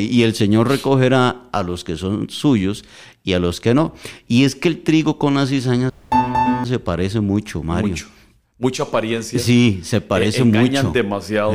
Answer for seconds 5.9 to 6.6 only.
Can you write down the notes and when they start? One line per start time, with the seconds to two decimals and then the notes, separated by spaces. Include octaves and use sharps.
6.12 B2 A5
6.35 A5
6.46 B2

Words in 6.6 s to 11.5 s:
se parece mucho, Mario. Mucho. Mucha apariencia. Sí, se parece Eh, engañan mucho. demasiado.